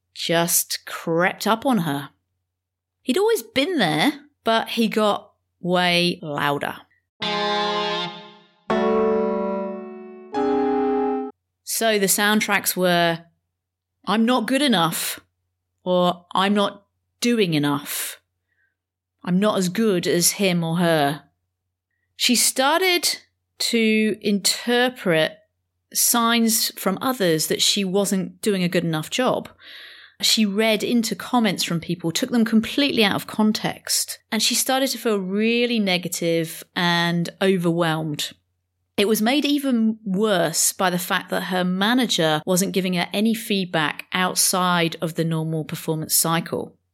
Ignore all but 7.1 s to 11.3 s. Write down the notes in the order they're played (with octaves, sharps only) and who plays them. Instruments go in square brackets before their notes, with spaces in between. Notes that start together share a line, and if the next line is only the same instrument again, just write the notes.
[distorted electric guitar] F3 [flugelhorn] G#3
[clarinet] G3 [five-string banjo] A3 [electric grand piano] F#4
[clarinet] C4 [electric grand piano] D4 G#5 [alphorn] G#4